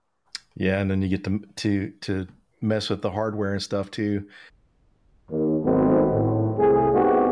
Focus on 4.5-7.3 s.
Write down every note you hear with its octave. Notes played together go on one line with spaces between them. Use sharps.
D#2
G#1 D#3 F#3 A3 B3 C4
A2
C2 A2 A3 G#4
A3 B3 C4 D#4 F#4 G4